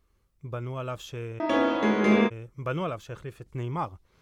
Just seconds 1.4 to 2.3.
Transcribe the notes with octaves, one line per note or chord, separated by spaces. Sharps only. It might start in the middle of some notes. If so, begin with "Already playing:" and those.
Already playing: D#4 E4
C#4
B3
G#3
G#3
A#3